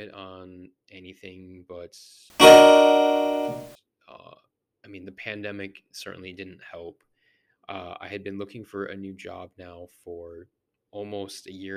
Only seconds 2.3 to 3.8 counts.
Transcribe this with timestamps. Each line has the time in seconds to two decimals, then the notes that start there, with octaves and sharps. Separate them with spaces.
2.40 D4 F#4 A#4 D#5